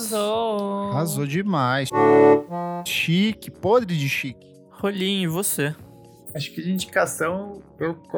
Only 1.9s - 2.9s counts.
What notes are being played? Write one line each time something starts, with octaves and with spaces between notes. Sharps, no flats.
A2 D3 D4 F#4
F3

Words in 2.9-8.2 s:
Chique, podre de chique. Rolinho, e você? Acho que de indicação eu